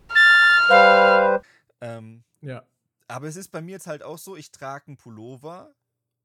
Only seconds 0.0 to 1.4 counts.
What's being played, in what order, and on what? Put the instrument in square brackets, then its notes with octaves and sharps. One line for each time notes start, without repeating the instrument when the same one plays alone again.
[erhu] F6 [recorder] A6
[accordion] G3 B4 C5 [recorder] F5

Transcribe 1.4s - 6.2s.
Ähm, ja. Aber es ist bei mir jetzt halt auch so, ich trage einen Pullover,